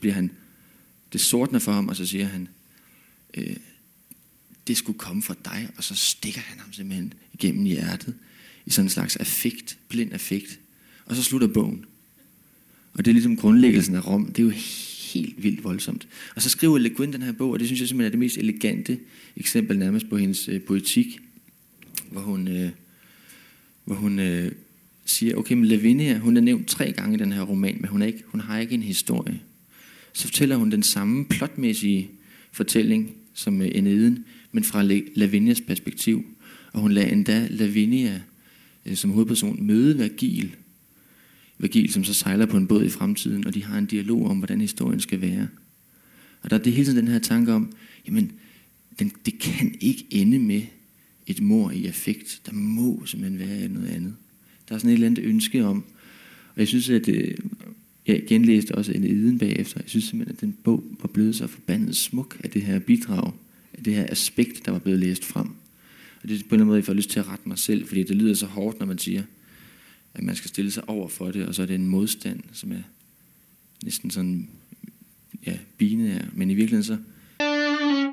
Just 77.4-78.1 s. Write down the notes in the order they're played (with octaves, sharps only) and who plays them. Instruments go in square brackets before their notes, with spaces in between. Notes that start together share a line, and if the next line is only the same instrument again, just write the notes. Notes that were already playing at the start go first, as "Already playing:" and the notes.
Already playing: [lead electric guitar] D4
C#4